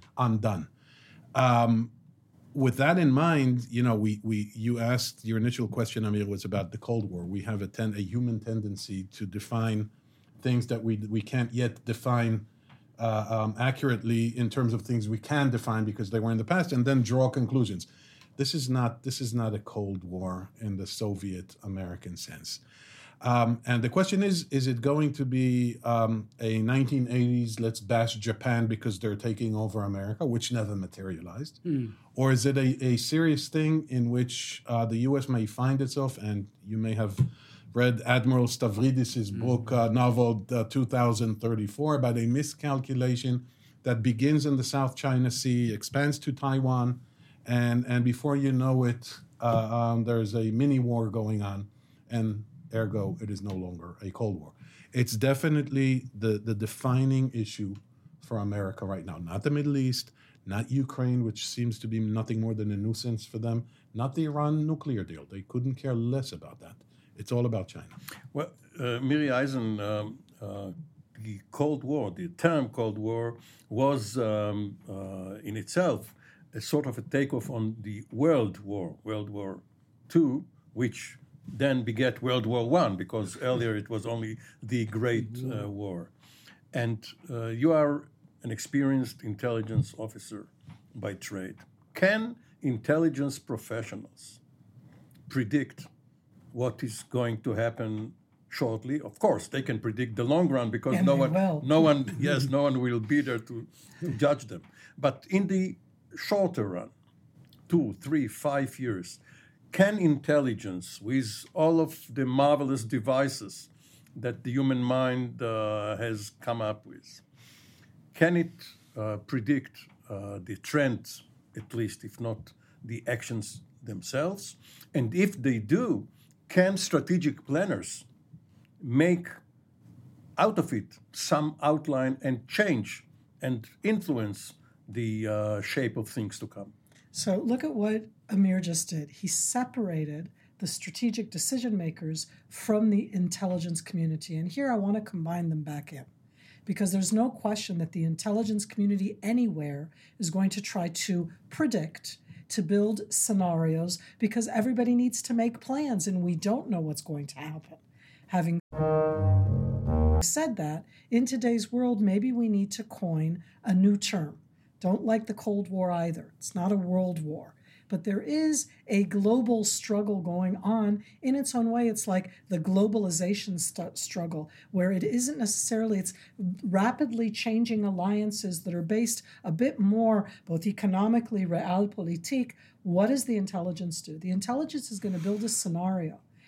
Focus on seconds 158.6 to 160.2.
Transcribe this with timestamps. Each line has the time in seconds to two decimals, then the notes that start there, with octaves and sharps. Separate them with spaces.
158.75 D#3
159.18 G2
159.48 F1
159.87 D#2